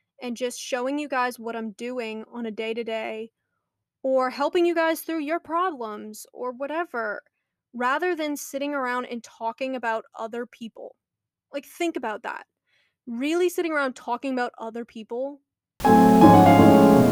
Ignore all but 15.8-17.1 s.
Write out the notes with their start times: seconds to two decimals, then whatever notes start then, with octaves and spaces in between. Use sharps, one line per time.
15.84 A2 F#3 A3 C4 G#5
16.21 G#2 F3 G#3 C#4 G#5
16.34 F#5
16.46 F5
16.59 A2 F3 G#3 C#4
16.96 B2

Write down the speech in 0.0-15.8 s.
and just showing you guys what I'm doing on a day to day or helping you guys through your problems or whatever rather than sitting around and talking about other people. Like, think about that. Really sitting around talking about other people?